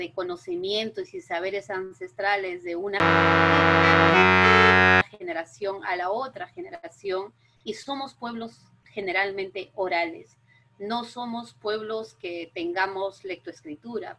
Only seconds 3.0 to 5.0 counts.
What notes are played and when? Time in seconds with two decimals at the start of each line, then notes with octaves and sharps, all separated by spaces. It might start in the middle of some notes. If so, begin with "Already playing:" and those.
Already playing: F#2 E3
3.51 D4
3.82 E4
4.12 F#2 F#3 F#4
4.43 A4